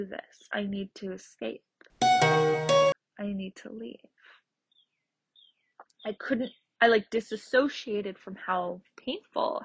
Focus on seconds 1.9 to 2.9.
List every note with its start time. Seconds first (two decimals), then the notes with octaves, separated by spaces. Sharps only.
2.02 F#5
2.21 D#3
2.69 C#5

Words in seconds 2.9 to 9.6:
I need to leave. I couldn't, I like disassociated from how painful,